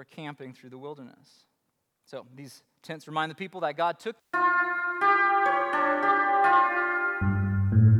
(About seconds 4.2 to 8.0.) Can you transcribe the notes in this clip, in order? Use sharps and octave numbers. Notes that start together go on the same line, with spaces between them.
F4
G4
C#5
D4
G4
F4
G2
A2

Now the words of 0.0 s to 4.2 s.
camping through the wilderness. So these tents remind the people that God took